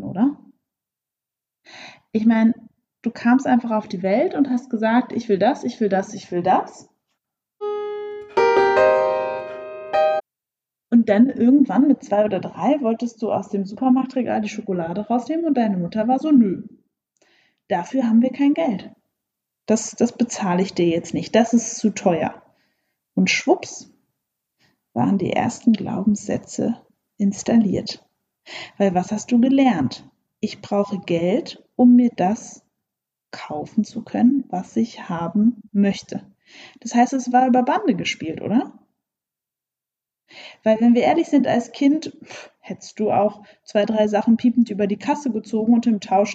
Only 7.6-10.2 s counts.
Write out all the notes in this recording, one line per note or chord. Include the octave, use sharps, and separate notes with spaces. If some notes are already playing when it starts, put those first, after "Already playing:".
Already playing: G#4
G4 A#4
G4
C5 D#5
D#5 G5